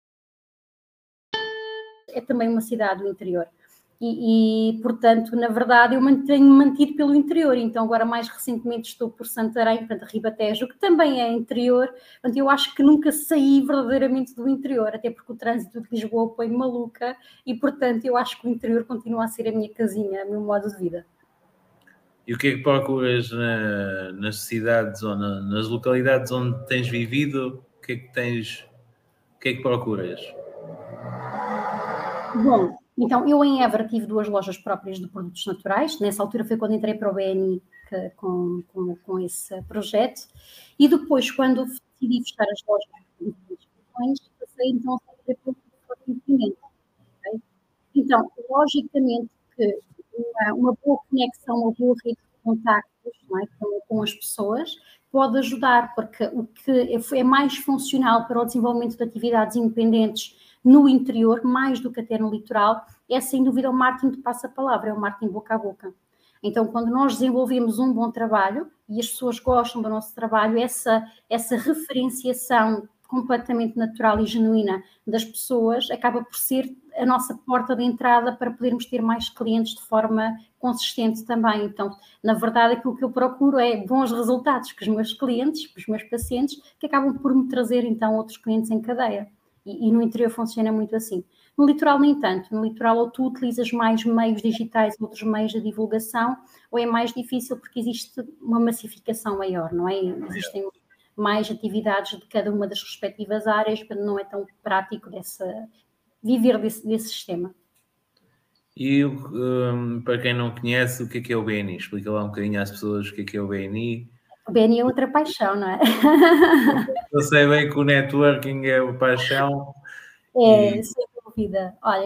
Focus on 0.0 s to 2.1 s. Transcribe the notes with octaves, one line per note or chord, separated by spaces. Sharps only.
A4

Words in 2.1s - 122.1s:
é também uma cidade do interior. E, e, portanto, na verdade, eu mantenho-me mantido pelo interior. Então, agora mais recentemente estou por Santarém, portanto, Ribatejo, que também é interior. Portanto, eu acho que nunca saí verdadeiramente do interior, até porque o trânsito de Lisboa põe maluca e, portanto, eu acho que o interior continua a ser a minha casinha, o meu modo de vida. E o que é que procuras na, nas cidades ou na, nas localidades onde tens vivido? O que é que tens, o que é que procuras? Bom, então eu em Évora tive duas lojas próprias de produtos naturais. Nessa altura foi quando entrei para o BNI com, com, com, esse projeto. E depois, quando decidi fechar as lojas de passei então a fazer conhecimento. Okay? Então, logicamente que uma, uma, boa conexão, uma boa rede de contactos é? com, com, as pessoas pode ajudar, porque o que é, é mais funcional para o desenvolvimento de atividades independentes no interior, mais do que até no litoral, é sem dúvida o marketing de passa-palavra, é o marketing boca a boca. Então, quando nós desenvolvemos um bom trabalho e as pessoas gostam do nosso trabalho, essa, essa referenciação completamente natural e genuína das pessoas acaba por ser a nossa porta de entrada para podermos ter mais clientes de forma consistente também. Então, na verdade, aquilo que eu procuro é bons resultados com os meus clientes, os meus pacientes, que acabam por me trazer então outros clientes em cadeia. E, e no interior funciona muito assim. No litoral, nem tanto. No litoral, ou tu utilizas mais meios digitais, outros meios de divulgação, ou é mais difícil porque existe uma massificação maior, não é? Existem mais atividades de cada uma das respectivas áreas, mas não é tão prático dessa, viver desse, desse sistema. E um, para quem não conhece, o que é que é o BNI? Explica lá um bocadinho às pessoas o que é que é o BNI. O BNI é outra paixão, não é? Eu sei bem que o networking é uma paixão. É, e... sem dúvida. Olha,